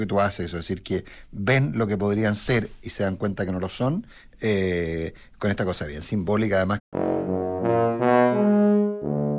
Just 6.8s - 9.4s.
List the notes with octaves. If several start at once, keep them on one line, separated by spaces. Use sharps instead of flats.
F#1
F#2
A#2
B2
G#3
D2